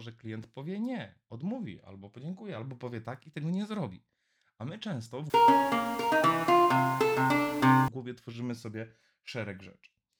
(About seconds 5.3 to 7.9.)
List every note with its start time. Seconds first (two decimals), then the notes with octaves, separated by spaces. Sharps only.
5.34 A#4
5.48 C#4
5.72 A#3
5.99 A#4
6.12 D#4
6.24 E3
6.48 F4
6.70 C3
7.01 A4
7.17 C3
7.30 D4
7.62 C3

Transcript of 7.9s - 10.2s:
głowie tworzymy sobie szereg rzeczy.